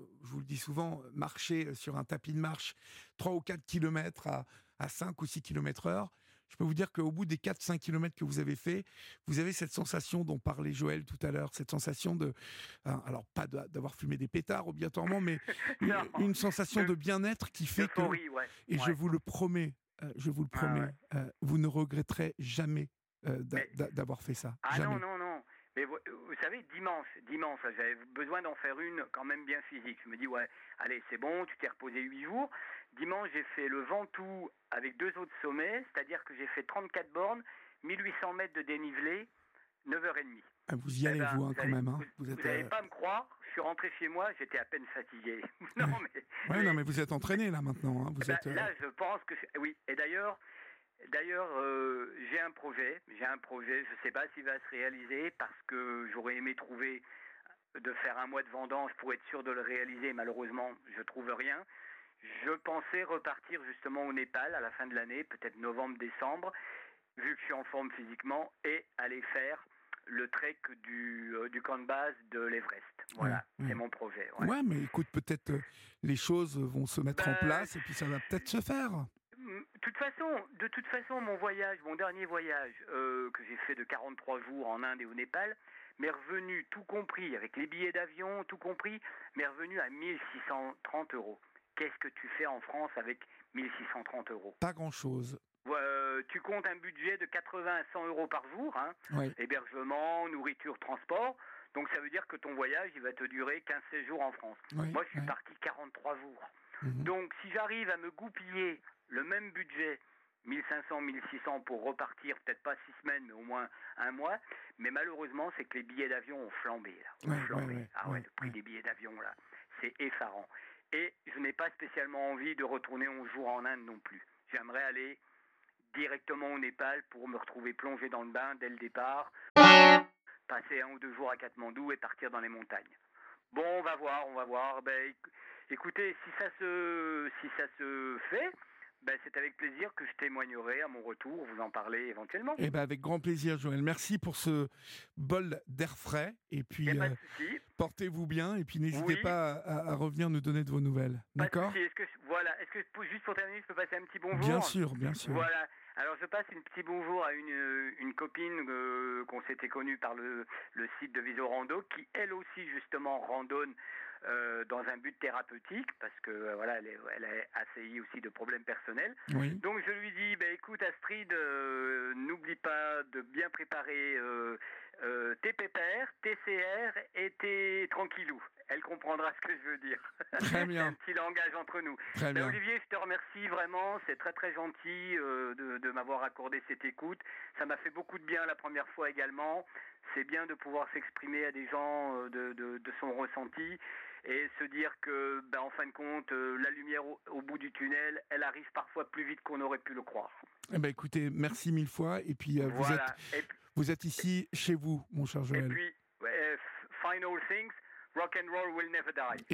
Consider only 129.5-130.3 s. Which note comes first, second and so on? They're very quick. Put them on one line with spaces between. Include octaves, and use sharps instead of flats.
D4 C#4 F#3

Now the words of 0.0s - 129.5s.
je vous le dis souvent, marcher sur un tapis de marche 3 ou 4 km à, à 5 ou 6 km heure, je peux vous dire qu'au bout des 4-5 km que vous avez fait, vous avez cette sensation dont parlait Joël tout à l'heure, cette sensation de, hein, alors pas d'avoir fumé des pétards obligatoirement, mais une, sensation De- bien-être qui fait que, ouais. et je Ouais. vous le promets, euh, je vous le Ah promets, ouais. euh, vous ne regretterez jamais euh, d'avoir fait ça. Ah jamais. non, non, non. Mais vous, vous savez, dimanche, dimanche, j'avais besoin d'en faire une quand même bien physique. Je me dis, ouais, allez, c'est bon, tu t'es reposé huit jours. Dimanche, j'ai fait le Ventoux avec deux autres sommets, c'est-à-dire que j'ai fait 34 bornes, 1800 mètres de dénivelé, 9h30. Ah, vous y allez, Eh ben, vous, hein, quand allez- même. hein. Vous Vous n'allez euh, pas me croire, je suis rentré chez moi, j'étais à peine fatigué. non, mais, ouais, non, mais vous êtes entraîné là maintenant. hein. Vous eh ben, êtes, euh, Là, je pense que oui. Et d'ailleurs, d'ailleurs, euh, j'ai un projet. J'ai un projet. Je ne sais pas s'il va se réaliser parce que j'aurais aimé trouver de faire un mois de vendange pour être sûr de le réaliser. Malheureusement, je trouve rien. Je pensais repartir justement au Népal à la fin de l'année, peut-être novembre-décembre, vu que je suis en forme physiquement, et aller faire le trek du, euh, du camp de base de l'Everest. Voilà, Ouais, c'est ouais. mon projet. Ouais, ouais. mais écoute, peut-être euh, les choses vont se mettre en Bah, place et puis ça va peut-être se faire. Toute façon, de toute façon, mon voyage, mon dernier voyage euh, que j'ai fait de 43 jours en Inde et au Népal, m'est revenu tout compris, avec les billets d'avion, tout compris, m'est revenu à 1630 euros. Qu'est-ce que tu fais en France avec 1630 euros? Pas grand-chose. Euh, Tu comptes un budget de 80 à 100 euros par jour, hein, hébergement, nourriture, transport. Donc ça veut dire que ton voyage, il va te durer 15 jours en France. Moi, je suis parti 43 jours. Mhm. Donc, si j'arrive à me goupiller le même budget, 1500, 1600 pour repartir, peut-être pas six semaines, mais au moins un mois, mais malheureusement, c'est que les billets d'avion ont flambé, là. Ont Ouais, flambé. ouais, ouais, ah ouais, le prix des billets d'avion, là, c'est effarant. Et je n'ai pas spécialement envie de retourner 11 jours en Inde non plus. J'aimerais aller directement au Népal pour me retrouver plongé dans le bain dès le départ,